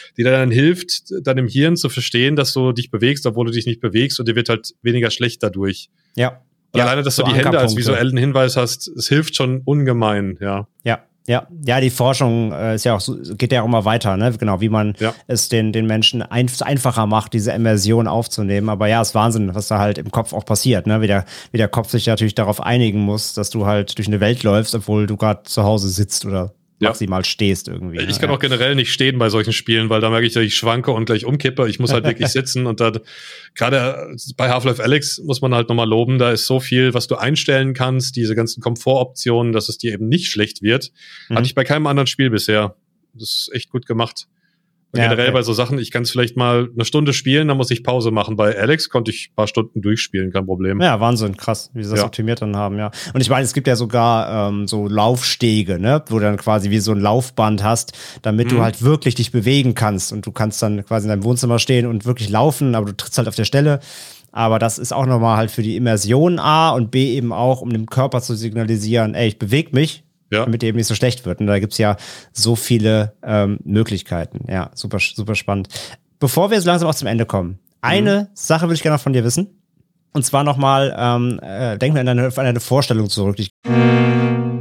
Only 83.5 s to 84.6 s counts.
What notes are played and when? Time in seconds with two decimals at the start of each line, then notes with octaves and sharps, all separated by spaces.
83.67 B2 A#3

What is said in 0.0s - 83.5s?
der dann hilft, dann im Hirn zu verstehen, dass du dich bewegst, obwohl du dich nicht bewegst und dir wird halt weniger schlecht dadurch. Ja. Und ja, alleine, dass so du die Hände als visuellen Hinweis hast, es hilft schon ungemein, ja. Ja, ja, ja, die Forschung äh, ist ja auch so, geht ja auch immer weiter, ne? Genau, wie man ja. es den, den Menschen ein, einfacher macht, diese Immersion aufzunehmen. Aber ja, es ist Wahnsinn, was da halt im Kopf auch passiert, ne? Wie der, wie der Kopf sich natürlich darauf einigen muss, dass du halt durch eine Welt läufst, obwohl du gerade zu Hause sitzt oder maximal stehst irgendwie. Ich ne? kann ja. auch generell nicht stehen bei solchen Spielen, weil da merke ich, dass ich schwanke und gleich umkippe. Ich muss halt wirklich sitzen und da gerade bei Half-Life Alex muss man halt nochmal loben, da ist so viel, was du einstellen kannst, diese ganzen Komfortoptionen, dass es dir eben nicht schlecht wird. Mhm. Hatte ich bei keinem anderen Spiel bisher. Das ist echt gut gemacht. Ja, generell okay. bei so Sachen, ich kann es vielleicht mal eine Stunde spielen, dann muss ich Pause machen. Bei Alex konnte ich ein paar Stunden durchspielen, kein Problem. Ja, Wahnsinn, krass, wie sie das ja. optimiert dann haben, ja. Und ich meine, es gibt ja sogar ähm, so Laufstege, ne, wo du dann quasi wie so ein Laufband hast, damit mhm. du halt wirklich dich bewegen kannst und du kannst dann quasi in deinem Wohnzimmer stehen und wirklich laufen, aber du trittst halt auf der Stelle. Aber das ist auch nochmal halt für die Immersion A und B eben auch, um dem Körper zu signalisieren, ey, ich bewege mich, ja. damit eben nicht so schlecht wird. Und da gibt's ja so viele ähm, Möglichkeiten. Ja, super, super spannend. Bevor wir so langsam auch zum Ende kommen, eine mhm. Sache würde ich gerne noch von dir wissen. Und zwar nochmal, ähm, äh, denk mal an eine, an eine Vorstellung zurück, die ich